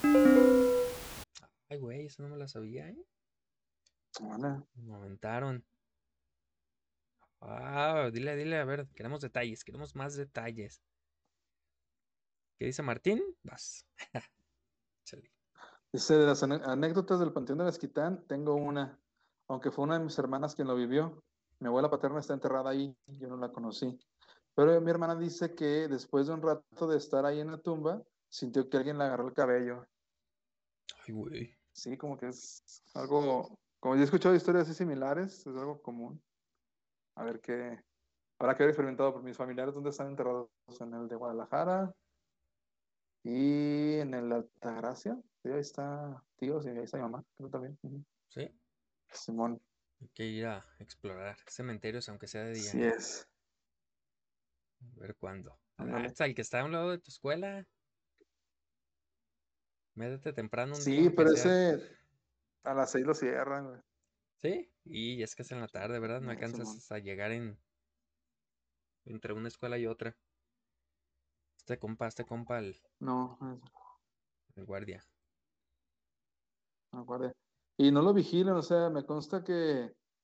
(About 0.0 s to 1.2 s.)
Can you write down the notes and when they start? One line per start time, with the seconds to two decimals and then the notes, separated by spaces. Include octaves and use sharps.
0.04 D4
0.15 C5
0.25 C4
0.36 B4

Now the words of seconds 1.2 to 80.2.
Ay, güey, eso no me la sabía, ¿eh? Hola. Me aventaron. Ah, dile, dile, a ver, queremos detalles, queremos más detalles. ¿Qué dice Martín? Vas. Dice, de las anécdotas del Panteón de Mezquitán, tengo una, aunque fue una de mis hermanas quien lo vivió. Mi abuela paterna está enterrada ahí, yo no la conocí. Pero mi hermana dice que después de un rato de estar ahí en la tumba, sintió que alguien le agarró el cabello. Ay, güey. Sí, como que es algo, como yo he escuchado historias así similares, es algo común. A ver qué, habrá que haber experimentado por mis familiares, ¿dónde están enterrados? En el de Guadalajara, Y en el Altagracia, sí, ahí está tío, sí, ahí está mi mamá, creo también. Sí. Simón, Hay que ir a explorar cementerios, aunque sea de día. sí es. A ver cuándo. Ah, está el que está a un lado de tu escuela. Métete temprano un Sí, pero sea. ese a las seis lo cierran, güey. Sí, y es que es en la tarde, ¿verdad? No Simón. alcanzas a llegar en entre una escuela y otra. Este compa, este compa, el, No, es- el guardia. no guardia. Y no lo vigilan, o sea, me consta que